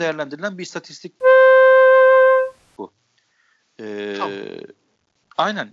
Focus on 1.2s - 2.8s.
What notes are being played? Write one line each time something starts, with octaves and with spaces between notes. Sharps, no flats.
C5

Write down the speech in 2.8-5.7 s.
bu. Ee, Tamam. Aynen